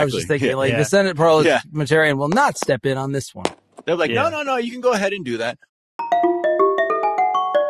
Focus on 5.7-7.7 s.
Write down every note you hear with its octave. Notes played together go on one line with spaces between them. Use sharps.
A#5
F5
F4
D#5
G4
E5
A4
G#5
F#5
C#6
D5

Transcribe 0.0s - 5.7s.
I was just thinking, yeah. like yeah. the Senate parliamentarian yeah. will not step in on this one. They're like, yeah. no, no, no, you can go ahead and do that.